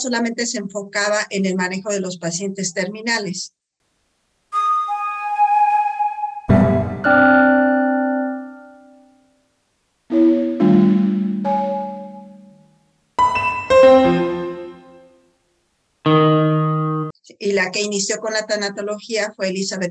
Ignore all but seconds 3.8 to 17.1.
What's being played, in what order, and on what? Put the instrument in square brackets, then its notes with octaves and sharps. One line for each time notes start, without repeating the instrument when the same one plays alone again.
[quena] D#6
G#5
[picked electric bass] F#2 B2 G3 [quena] E5
[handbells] C4 D4 D5 F6 F#6
[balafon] B3 E4 C#5
D#3 G3 A3 D4 F4
C#5 G#5
[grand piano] B5
E7
C5
C4
F3
[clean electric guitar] D#3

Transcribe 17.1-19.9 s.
Y la que inició con la tanatología fue Elizabeth